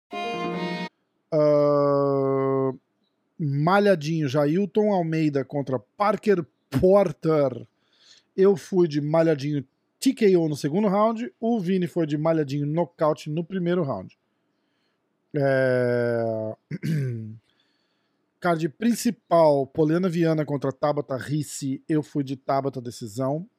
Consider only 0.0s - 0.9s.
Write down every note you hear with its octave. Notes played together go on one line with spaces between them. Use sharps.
G#3 F4
A#3
F3
F3
F#3 D#4